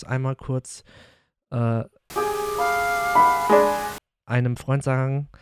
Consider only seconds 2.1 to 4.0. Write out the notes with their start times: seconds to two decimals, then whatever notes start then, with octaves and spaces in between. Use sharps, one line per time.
2.16 G4 G#4 G5 G#5
2.58 F5 B5
3.15 F#5 B5
3.49 G#3 D4 G#5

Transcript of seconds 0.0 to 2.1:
einmal kurz äh,